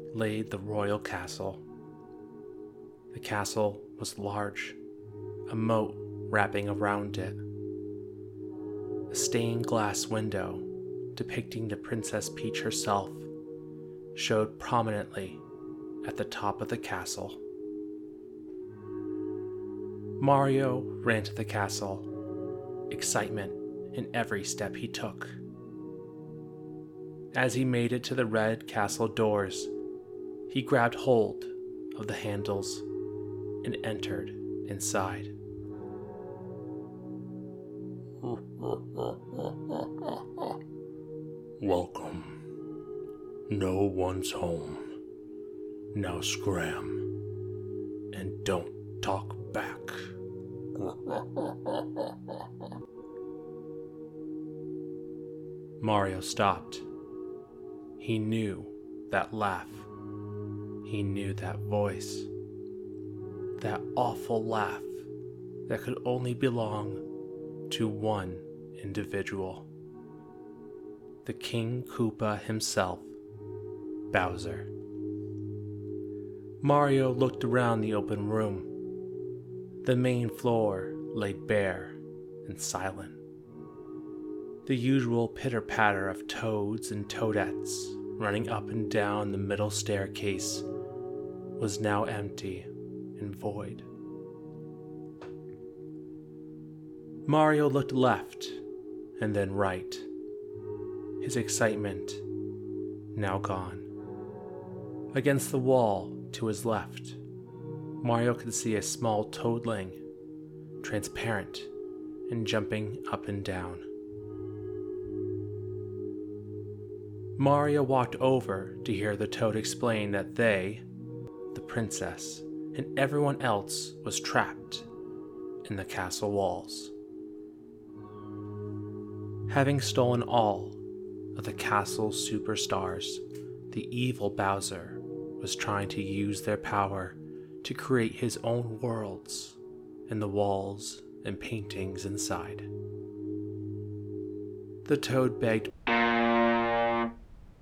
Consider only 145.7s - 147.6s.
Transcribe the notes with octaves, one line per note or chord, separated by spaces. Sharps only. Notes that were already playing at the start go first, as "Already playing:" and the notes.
A#2